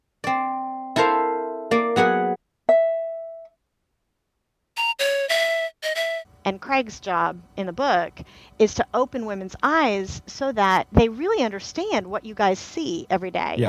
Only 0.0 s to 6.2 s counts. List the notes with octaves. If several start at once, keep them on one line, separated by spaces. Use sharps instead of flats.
C4 D5
E4 A4 A#4 C5 F5
A#3 D5
F#3 B3 G#4 F#5
E5
A#5
C#5
E5
D#5
E5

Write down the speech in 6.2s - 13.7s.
and Craig's job in the book is to open women's eyes so that they really understand what you guys see every day Yeah.